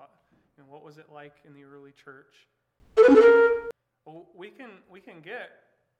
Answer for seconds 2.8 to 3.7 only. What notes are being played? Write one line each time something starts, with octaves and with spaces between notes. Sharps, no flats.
A4
B4
C#4
A4
A#4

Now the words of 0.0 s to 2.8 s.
Thought, you know, what was it like in the early church?